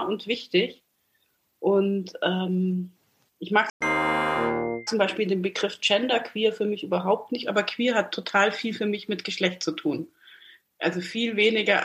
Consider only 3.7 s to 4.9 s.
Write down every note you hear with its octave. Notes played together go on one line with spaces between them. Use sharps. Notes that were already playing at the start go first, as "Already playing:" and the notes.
D#2 A#3 C4 D#4 C7
A#2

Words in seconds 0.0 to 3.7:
und wichtig. Und ähm, ich mag